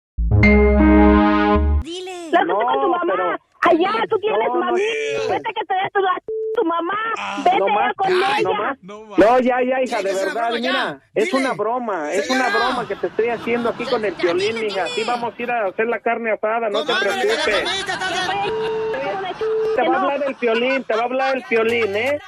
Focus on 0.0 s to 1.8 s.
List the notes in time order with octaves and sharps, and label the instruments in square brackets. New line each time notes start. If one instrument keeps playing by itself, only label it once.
[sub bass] A1
[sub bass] D#2 [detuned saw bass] G#2
[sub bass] C2 [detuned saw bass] G#3 [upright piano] C7
[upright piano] D#4
[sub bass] D2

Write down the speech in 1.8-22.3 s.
dile. Lárgate No, con tu mamá. pero- Allá, tú tienes No, no, mami. no. Vete que te dé tu, tu mamá. Vete No ya más, con ya, ella. no más. No, ya, ya, hija, de verdad, broma, mira, es Dile. una broma, es una broma que te estoy haciendo aquí con el violín, hija. Así vamos a ir a hacer la carne asada, no te preocupes. Te va a hablar el violín, te va a hablar el violín, ¿eh?